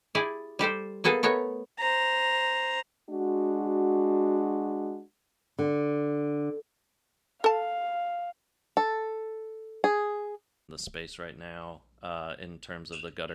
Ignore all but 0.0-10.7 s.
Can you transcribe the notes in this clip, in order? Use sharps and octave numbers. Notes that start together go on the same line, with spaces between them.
E4 G4 G#4 D5
G3 G4 A4 C5
A#3 B3 G#4 A4 G#5
A3 B3 A#4 C#5 E5
C5 A#5
G#3 D4 F#4
D3
A4 F5 A5
A4
G#4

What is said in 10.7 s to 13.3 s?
the space right now uh, in terms of the gutter